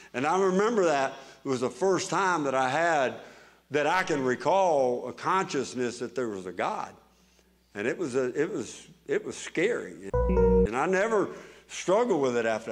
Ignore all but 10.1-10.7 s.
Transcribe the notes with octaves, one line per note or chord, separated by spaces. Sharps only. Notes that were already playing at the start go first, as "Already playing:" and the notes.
A#1 B4
F#3
A#4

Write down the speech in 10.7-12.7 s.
And I never struggled with it after.